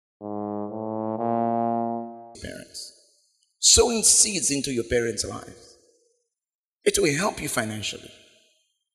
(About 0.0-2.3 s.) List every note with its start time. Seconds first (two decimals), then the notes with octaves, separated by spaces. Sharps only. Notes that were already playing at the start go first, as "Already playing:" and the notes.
0.22 G#2
0.70 A2
1.19 A#2